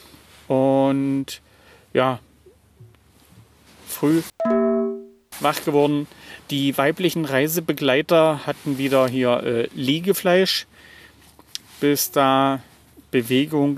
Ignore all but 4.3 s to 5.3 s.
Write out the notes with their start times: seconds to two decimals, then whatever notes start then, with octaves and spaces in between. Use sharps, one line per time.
4.40 E5
4.45 A#3
4.50 G4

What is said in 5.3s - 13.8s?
wach geworden. Die weiblichen Reisebegleiter hatten wieder hier äh, Liegefleisch, bis da Bewegung